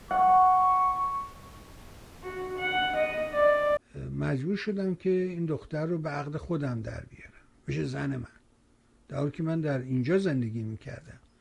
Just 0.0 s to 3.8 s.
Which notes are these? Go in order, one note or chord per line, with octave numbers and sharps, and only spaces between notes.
F#5 C#6
F#4
F#5
D#5
D5